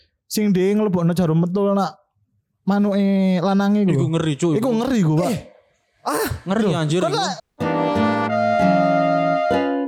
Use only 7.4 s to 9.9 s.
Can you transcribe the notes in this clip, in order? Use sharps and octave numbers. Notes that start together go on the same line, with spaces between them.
G2 E3 A#3 B3 D4 D#4
A2 A3
D#5 F5
E3 F#3 C#4
C#4 F4 B4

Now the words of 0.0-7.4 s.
Sing dia ngelebokno jarum metul nak manuke lanange Iku iku. ngeri cuy. Iku ngeri gue, Pak. ngeri anjir.